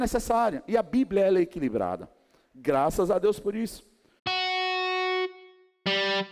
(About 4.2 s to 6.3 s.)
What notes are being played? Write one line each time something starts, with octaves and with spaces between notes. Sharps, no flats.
F#4
G3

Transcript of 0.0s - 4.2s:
necessária e a Bíblia é equilibrada. Graças a Deus por isso.